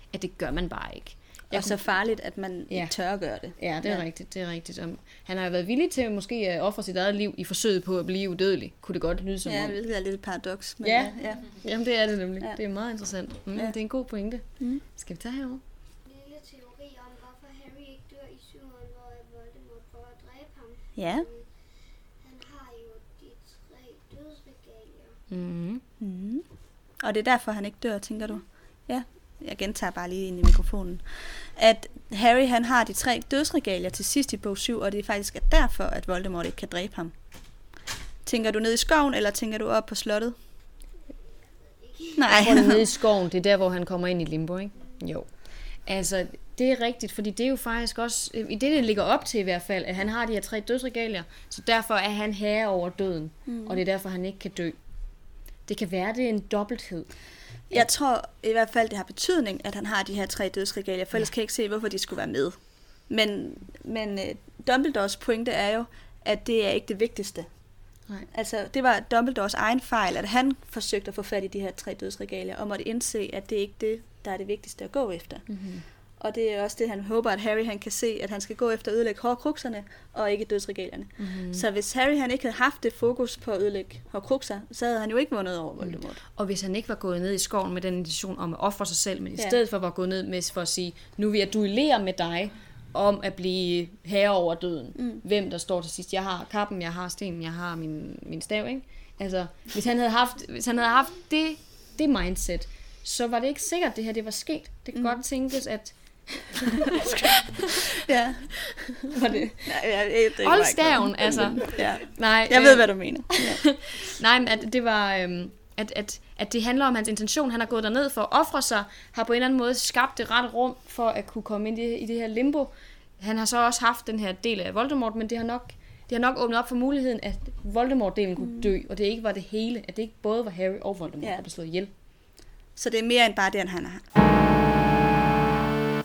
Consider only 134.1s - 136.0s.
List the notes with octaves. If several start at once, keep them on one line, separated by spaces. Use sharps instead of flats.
B1 F#2 D3 D#3 G#3 A3 G#5